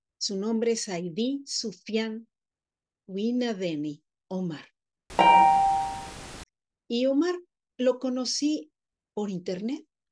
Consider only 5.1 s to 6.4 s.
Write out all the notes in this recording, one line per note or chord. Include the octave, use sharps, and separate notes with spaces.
G5 A#5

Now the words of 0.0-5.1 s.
Su nombre es Aidi Sufian Winadeni Omar.